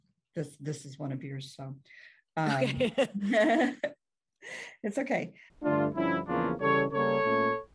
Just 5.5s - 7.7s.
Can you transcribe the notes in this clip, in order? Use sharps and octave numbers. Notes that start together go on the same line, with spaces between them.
G2 D3 A3 D4 F4
G2 D3 F3 C#4 E4
E2 C#3 F3 A#3 C#4 D4 F4
C#3 E3 G3 A4 C#5
C#3 G3 A#3 C#4 A4 C#5
A#2 A3 C#4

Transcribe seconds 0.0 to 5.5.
This this is one of yours. So, um, okay, it's okay.